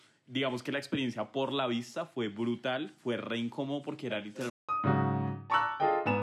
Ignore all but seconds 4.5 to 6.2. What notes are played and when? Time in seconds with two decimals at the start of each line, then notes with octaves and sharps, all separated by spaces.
4.69 D#6
4.84 G#2 C#3 F#3 F#4
5.50 A5 A#5 C#6 D6 E6 F#6
5.80 F4 G#4 A4 D#5 G5
6.05 G#2 B3 G#5 E7